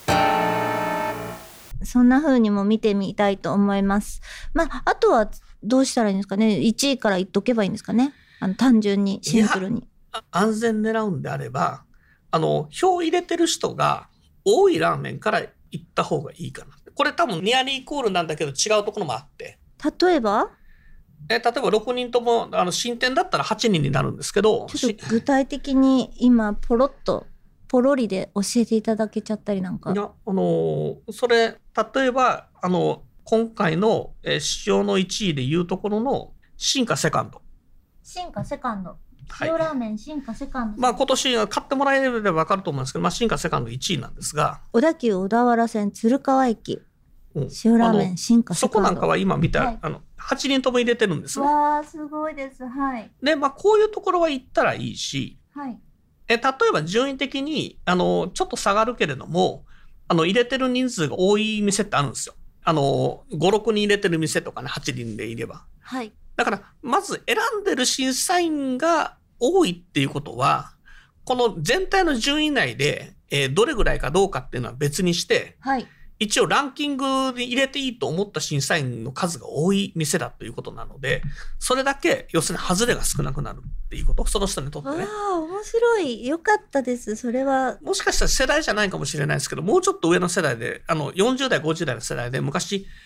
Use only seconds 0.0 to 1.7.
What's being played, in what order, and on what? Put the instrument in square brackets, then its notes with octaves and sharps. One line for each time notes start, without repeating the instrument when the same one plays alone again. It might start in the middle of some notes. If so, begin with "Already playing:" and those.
[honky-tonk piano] A#1 [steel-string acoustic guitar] G#3 A3 D4 [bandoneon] D#4 A4 [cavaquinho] G5